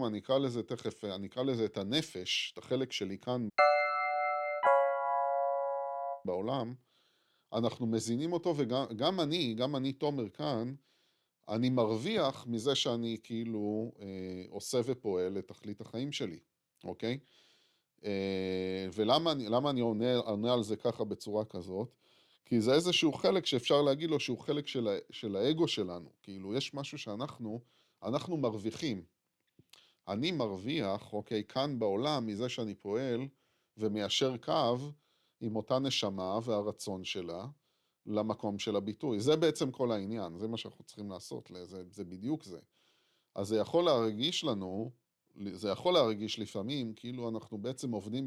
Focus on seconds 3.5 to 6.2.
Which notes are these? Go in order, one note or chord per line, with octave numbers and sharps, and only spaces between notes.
D5 F#5 E6 C7
C#5 F5 G#5 B5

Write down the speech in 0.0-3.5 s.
אני אקרא לזה תכף, אני אקרא לזה את הנפש, את החלק שלי כאן